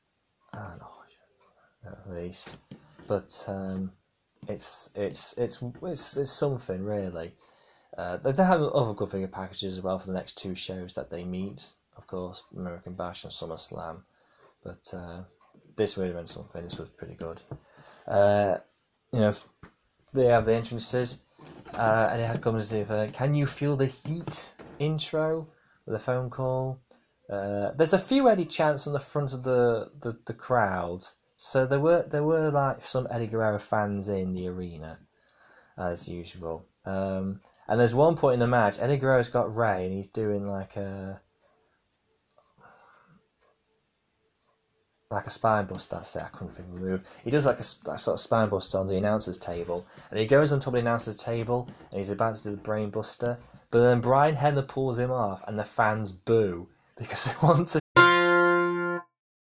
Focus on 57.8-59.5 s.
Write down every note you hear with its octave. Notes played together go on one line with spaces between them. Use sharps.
F3 F4